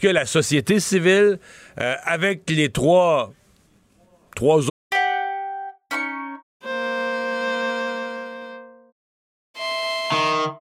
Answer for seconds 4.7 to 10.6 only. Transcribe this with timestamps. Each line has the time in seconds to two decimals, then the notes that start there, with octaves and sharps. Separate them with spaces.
4.92 G4 F#5
5.91 C#4 D#4 C6 C#6
6.64 A#3 C5
9.57 E5 C6
10.12 D#3